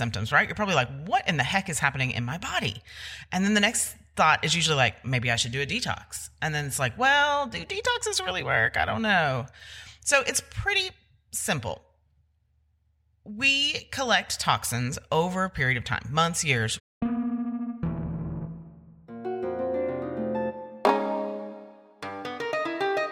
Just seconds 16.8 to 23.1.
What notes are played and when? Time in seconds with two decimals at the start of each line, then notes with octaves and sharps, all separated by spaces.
17.02 A#3 B3
17.83 D#1 D2 E3
19.08 A#2
19.25 F#4
19.43 F2
19.59 C4
19.74 D4
19.88 C3
20.02 D#4
20.17 A3
20.35 A5
20.85 G#3 C#4 D#4
22.02 G2
22.25 B3
22.40 A#4
22.53 D#5
22.65 E4
22.80 G4
22.97 D#5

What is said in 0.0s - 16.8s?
symptoms, right? You're probably like, what in the heck is happening in my body? And then the next thought is usually like, maybe I should do a detox. And then it's like, well, do detoxes really work? I don't know. So it's pretty simple. We collect toxins over a period of time, months, years.